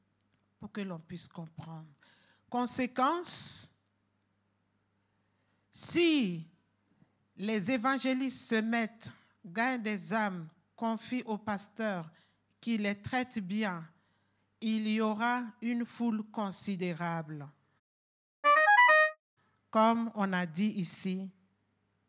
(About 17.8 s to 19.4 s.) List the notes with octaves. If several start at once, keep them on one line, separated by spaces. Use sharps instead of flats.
D5
D#5
G#5
B5
D#5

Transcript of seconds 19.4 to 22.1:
comme on a dit ici,